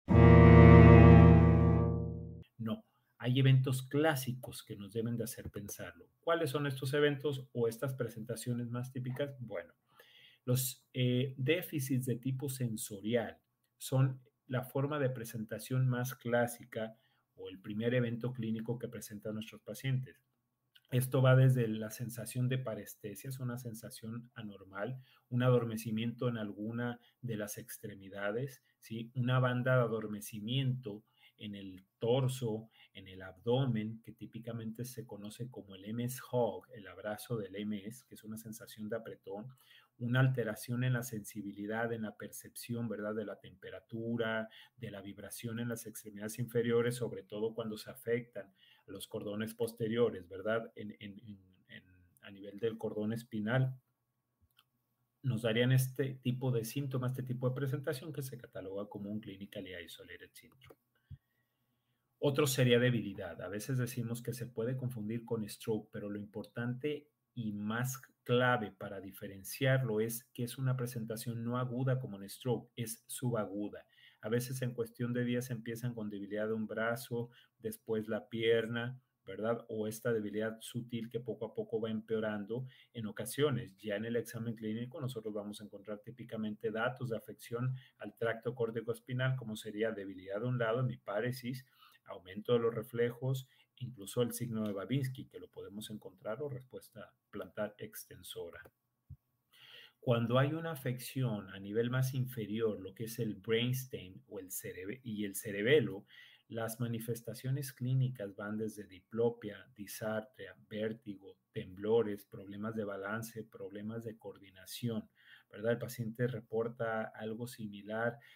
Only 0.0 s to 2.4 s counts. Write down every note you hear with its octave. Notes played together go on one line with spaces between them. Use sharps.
E2 A#2